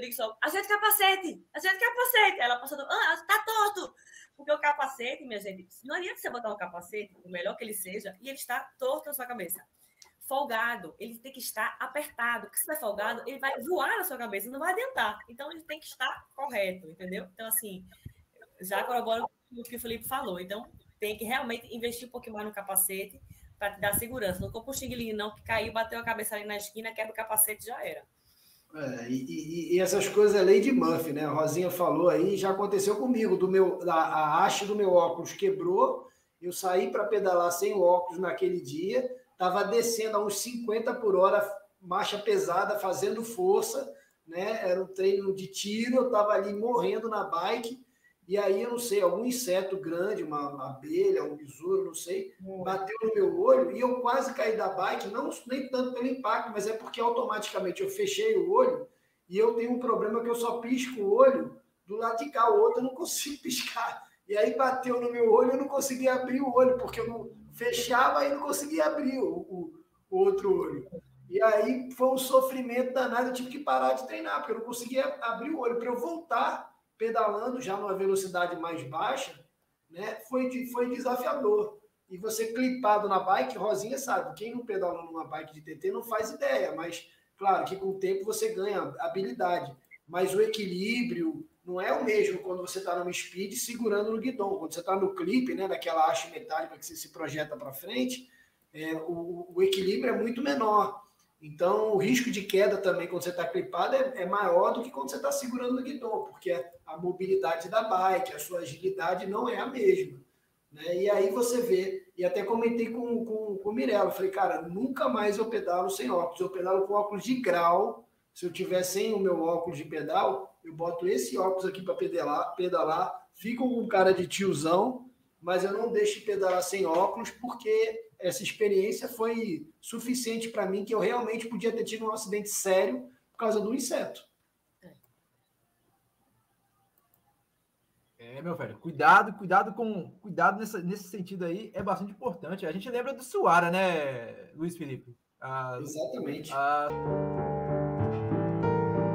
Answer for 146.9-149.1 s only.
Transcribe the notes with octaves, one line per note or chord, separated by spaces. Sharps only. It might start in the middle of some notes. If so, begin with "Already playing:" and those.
Already playing: D2 A#4
D3 G3
D2
D3 G3
A2
E3 G3
A2 A#4
E3 G3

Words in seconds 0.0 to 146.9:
digo só, ajeita capacete, ajeita capacete. Aí ela passou, ah, tá torto. Porque o capacete, minha gente, não adianta você botar um capacete, o melhor que ele seja, e ele está torto na sua cabeça. Folgado, ele tem que estar apertado. Porque se é folgado, ele vai voar na sua cabeça, não vai adiantar. Então, ele tem que estar correto, entendeu? Então, assim, já corroboro o que o Felipe falou. Então, tem que realmente investir um pouquinho mais no capacete para te dar segurança. Não compra xinguilinho, não, que caiu, bateu a cabeça ali na esquina, quebra o capacete já era. É, e, e, e, essas coisas é lei de Murphy, né? A Rosinha falou aí, já aconteceu comigo. Do meu, a, a haste do meu óculos quebrou, eu saí para pedalar sem óculos naquele dia, estava descendo a uns 50 por hora, marcha pesada, fazendo força, né? Era um treino de tiro, eu estava ali morrendo na bike, e aí eu não sei, algum inseto grande, uma, uma abelha, um besouro, não sei, hum. bateu no meu olho e eu quase caí da bike, não nem tanto pelo impacto, mas é porque automaticamente eu fechei o olho e eu tenho um problema que eu só pisco o olho do lado de cá, o outro eu não consigo piscar. E aí bateu no meu olho, eu não conseguia abrir o olho, porque eu não fechava e não conseguia abrir o, o, o outro olho. E aí foi um sofrimento danado, eu tive que parar de treinar, porque eu não conseguia abrir o olho. Para eu voltar pedalando já numa velocidade mais baixa, né, foi, foi desafiador. E você clipado na bike, Rosinha sabe, quem não pedalou numa bike de TT não faz ideia, mas claro que com o tempo você ganha habilidade. Mas o equilíbrio não é o mesmo quando você está no speed segurando no guidão. Quando você está no clipe, né, naquela haste metálica que você se projeta para frente, é, o, o equilíbrio é muito menor. Então, o risco de queda também, quando você está clipado, é, é, maior do que quando você está segurando o guidão, porque a mobilidade da bike, a sua agilidade não é a mesma. Né? E aí você vê, e até comentei com, com, com o Mirella, falei, cara, nunca mais eu pedalo sem óculos, eu pedalo com óculos de grau, se eu tiver sem o meu óculos de pedal, eu boto esse óculos aqui para pedalar, pedalar, fico com cara de tiozão, mas eu não deixo de pedalar sem óculos, porque essa experiência foi suficiente para mim que eu realmente podia ter tido um acidente sério por causa do inseto. É, meu velho, cuidado, cuidado com. Cuidado nessa, nesse sentido aí é bastante importante. A gente lembra do Suara, né, Luiz Felipe? A, Exatamente. A